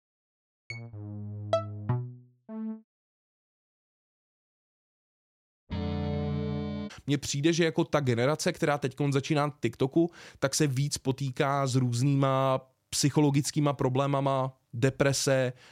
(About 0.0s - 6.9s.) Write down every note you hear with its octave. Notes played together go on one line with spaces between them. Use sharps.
A#2 C#7
G#2
E5
B2
A3
F2 D3 G#3 A#5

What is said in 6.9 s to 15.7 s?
mně přijde, že jako ta generace, která teď začíná TikToku, tak se víc potýká s různýma psychologickýma problémama, deprese,